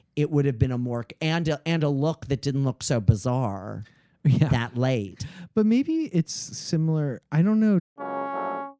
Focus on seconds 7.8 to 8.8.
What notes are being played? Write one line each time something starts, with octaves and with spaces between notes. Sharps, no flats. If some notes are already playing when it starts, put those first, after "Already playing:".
C#2 C#3 F#3 A#3 C#4
A#1 A2 F#3 A3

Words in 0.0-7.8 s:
it would have been a more and a, and a look that didn't look so bizarre yeah. that late. But maybe it's similar. I don't know.